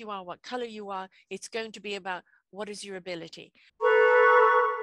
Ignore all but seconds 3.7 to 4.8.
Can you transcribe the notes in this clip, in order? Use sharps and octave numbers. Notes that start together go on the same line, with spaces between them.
A4 B4 A#5 C#6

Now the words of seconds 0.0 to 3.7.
you are, what color you are. It's going to be about what is your ability.